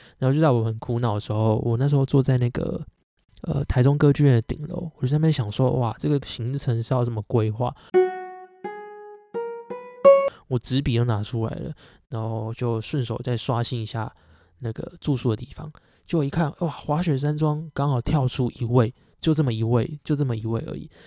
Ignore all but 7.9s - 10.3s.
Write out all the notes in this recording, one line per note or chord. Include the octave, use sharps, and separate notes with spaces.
F#4
G#4
A#4
B4
C#5